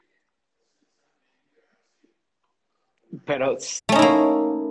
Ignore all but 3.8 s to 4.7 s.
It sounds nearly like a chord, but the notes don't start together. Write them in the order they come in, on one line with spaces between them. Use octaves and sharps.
A3 C#4 D#4 E4 A#3